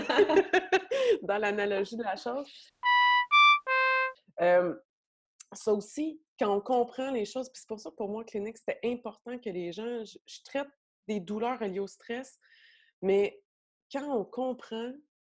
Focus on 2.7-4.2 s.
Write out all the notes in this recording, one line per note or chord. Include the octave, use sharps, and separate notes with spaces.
B5
D6
C5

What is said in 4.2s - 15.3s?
Euh, ça aussi, quand on comprend les choses, puis c'est pour ça que pour moi, clinique, c'était important que les gens, je, traite des douleurs liées au stress, mais quand on comprend